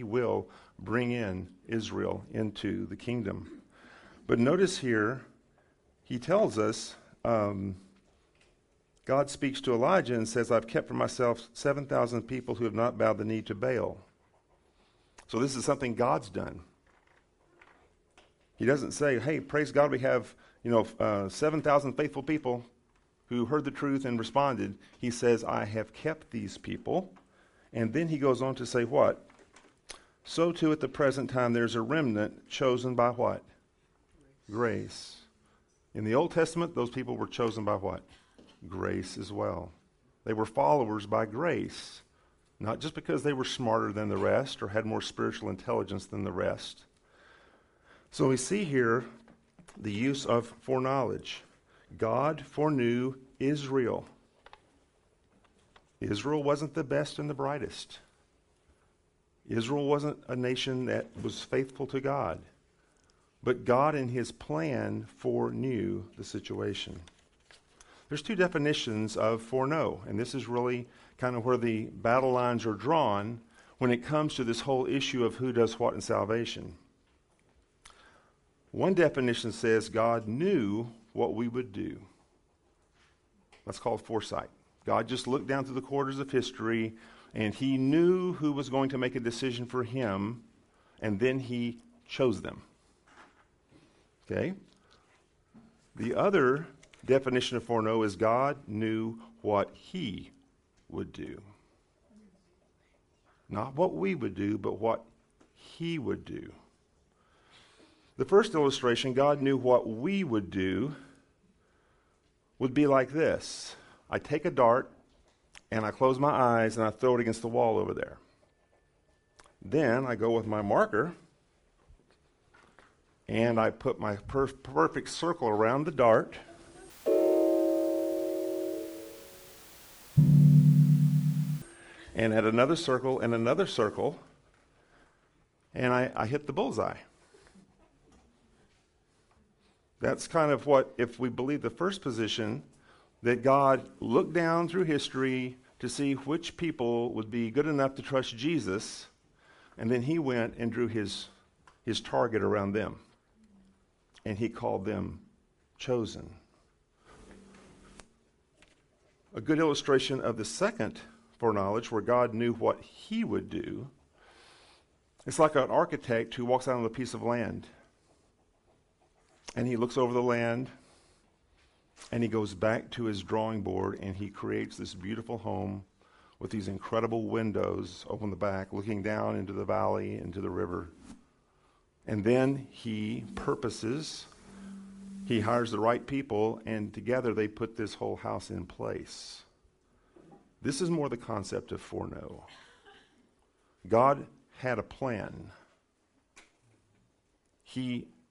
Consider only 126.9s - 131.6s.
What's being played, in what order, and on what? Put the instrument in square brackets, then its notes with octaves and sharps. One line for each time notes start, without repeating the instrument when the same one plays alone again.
[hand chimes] E4 F#4 A4 A#4 C#5 D#5
[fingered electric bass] D3 D#3 F#3 B3